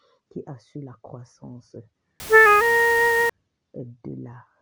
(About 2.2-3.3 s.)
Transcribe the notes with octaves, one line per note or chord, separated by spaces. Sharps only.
A4
G#4
A#4